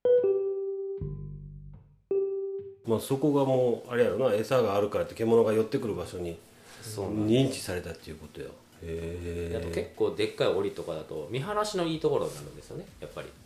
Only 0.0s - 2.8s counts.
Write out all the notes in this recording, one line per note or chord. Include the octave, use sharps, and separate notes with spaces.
B4
G4
G1
G4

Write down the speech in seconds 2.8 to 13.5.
まあそこがもうあれやろな餌があるからって獣が寄ってくる場所に認知されたっていうことよへえあと結構でっかい檻とかだと見晴らしのいいところになるんですよねやっぱり。